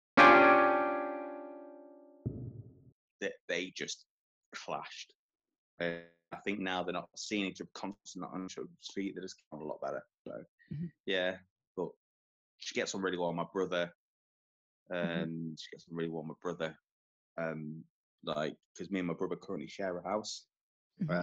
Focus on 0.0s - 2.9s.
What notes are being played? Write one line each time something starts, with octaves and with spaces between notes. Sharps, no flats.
C#4 D4 F4 G4 G5 G#5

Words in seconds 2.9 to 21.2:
they, they just clashed. Uh, I think now they're not seeing each other constantly on each other's feet. They're just getting a lot better. So Mhm. yeah, but she gets on really well with my brother. Um, Mm-hmm. she gets on really well with my brother. Um, like because me and my brother currently share a house. Mhm.